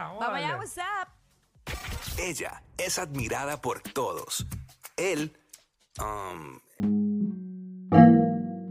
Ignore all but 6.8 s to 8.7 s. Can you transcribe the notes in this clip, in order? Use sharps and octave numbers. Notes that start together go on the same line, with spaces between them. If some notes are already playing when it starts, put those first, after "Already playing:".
Already playing: G#2 G#3
F#3
G#2 E3 F#3 A#3